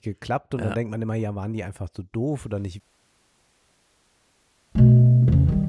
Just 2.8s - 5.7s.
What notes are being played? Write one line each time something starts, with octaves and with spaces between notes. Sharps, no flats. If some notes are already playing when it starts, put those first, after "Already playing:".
B2 A3
E2 C#3
D#3 G3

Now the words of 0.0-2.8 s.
geklappt und ja. dann denkt man immer, ja, waren die einfach zu doof oder nicht